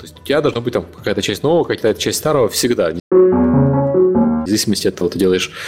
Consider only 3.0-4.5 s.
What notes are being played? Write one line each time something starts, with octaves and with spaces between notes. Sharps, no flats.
F#3
E2
C#3
C#4
F#3
D#2